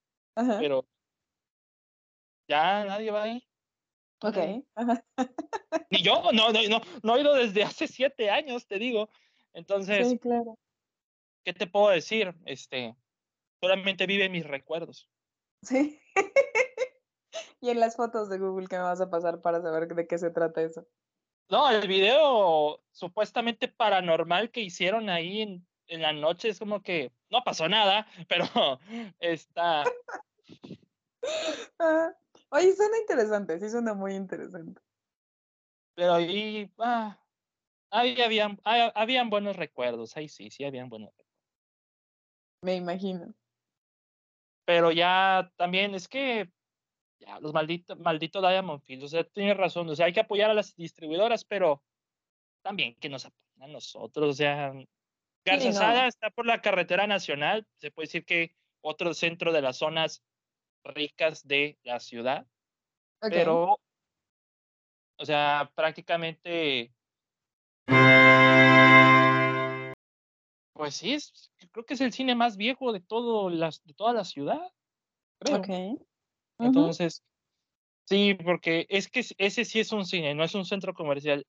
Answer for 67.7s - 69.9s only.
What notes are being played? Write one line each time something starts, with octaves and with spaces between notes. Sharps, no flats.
C3 E4 C5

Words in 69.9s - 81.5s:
pues sí, es, creo que es el cine más viejo de, todo las, de toda la ciudad. Creo. Entonces, sí, porque es que ese sí es un cine, no es un centro comercial.